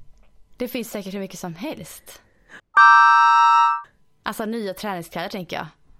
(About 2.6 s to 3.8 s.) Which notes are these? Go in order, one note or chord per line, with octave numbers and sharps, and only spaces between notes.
A#5 D6 E6 G6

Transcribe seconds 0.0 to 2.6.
Det finns säkert hur mycket som helst.